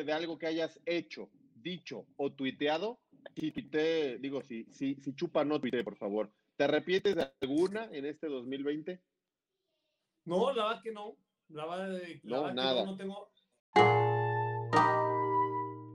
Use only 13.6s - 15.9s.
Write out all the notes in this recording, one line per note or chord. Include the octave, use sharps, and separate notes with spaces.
A#2 F#4 G#4 A5
D#4 G4 A#4 B5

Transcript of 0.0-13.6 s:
de algo que hayas hecho, dicho o tuiteado? Si tuite, digo, si, si, si chupa, no tuite, por favor. ¿Te arrepientes de alguna en este 2020? No, la verdad que no. La verdad, la No, nada. no, no tengo,